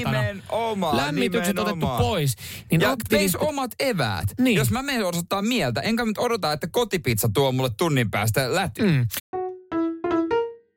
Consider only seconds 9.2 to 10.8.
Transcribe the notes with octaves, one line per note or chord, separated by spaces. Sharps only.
F#4
E4
F4
E4
A#4